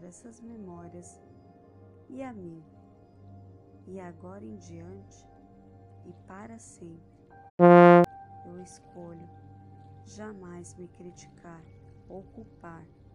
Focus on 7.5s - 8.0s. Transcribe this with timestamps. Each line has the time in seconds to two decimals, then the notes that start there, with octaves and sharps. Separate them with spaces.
7.60 F3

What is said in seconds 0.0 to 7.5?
essas memórias e a mim. E agora em diante e para sempre,